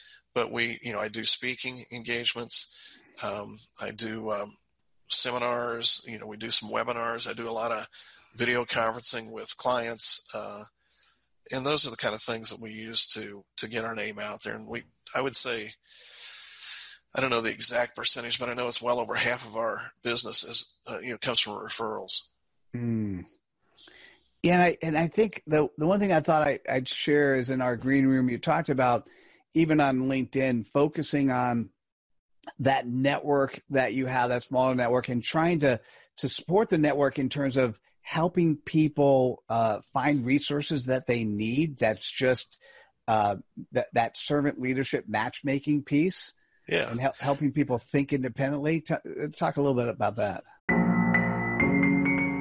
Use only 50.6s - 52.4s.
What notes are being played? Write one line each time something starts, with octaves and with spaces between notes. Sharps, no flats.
A#1 A#2 F#3 B6
B6
D#2 C#3 F#3 C7
C7
C#7
C#7